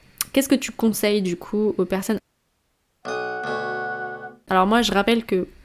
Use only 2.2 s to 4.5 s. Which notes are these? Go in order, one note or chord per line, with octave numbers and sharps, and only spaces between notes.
B1 F#5 D#6
D2 B2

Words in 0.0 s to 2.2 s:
Qu'est-ce que tu conseilles du coup aux personnes?